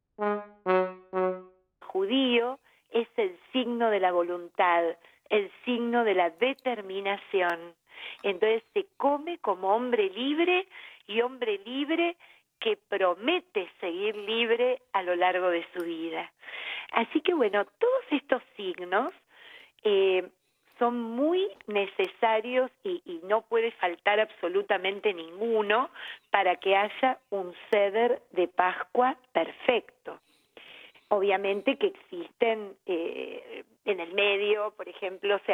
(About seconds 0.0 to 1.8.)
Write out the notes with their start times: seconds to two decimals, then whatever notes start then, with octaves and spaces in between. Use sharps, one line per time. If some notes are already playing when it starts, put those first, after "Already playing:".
0.20 G#3
0.66 F#3
1.14 F#3